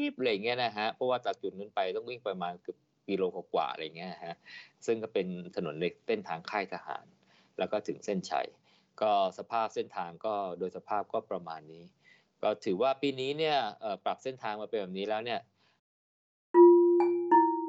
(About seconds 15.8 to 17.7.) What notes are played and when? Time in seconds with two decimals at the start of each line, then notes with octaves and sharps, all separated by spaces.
16.54 F4
17.00 G#5
17.31 E4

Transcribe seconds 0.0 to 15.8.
บๆอะไรเงี้ยนะฮะเพราะว่าจากจุดนั้นไปต้องวิ่งประมาณเกือบกิโลกว่าอะไรเงี้ยฮะซึ่งก็เป็นถนนในเส้นทางค่ายทหารแล้วก็ถึงเส้นชัยก็สภาพเส้นทางก็โดยสภาพก็ประมาณนี้ก็ถือว่าปีนี้เนี่ยปรับเส้นทางมาเป็นแบบนี้แล้วเนี่ย